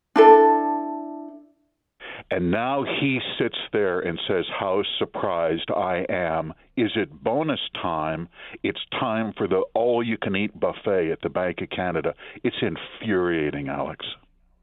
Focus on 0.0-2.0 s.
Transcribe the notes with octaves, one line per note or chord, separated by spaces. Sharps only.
D4 E4 A4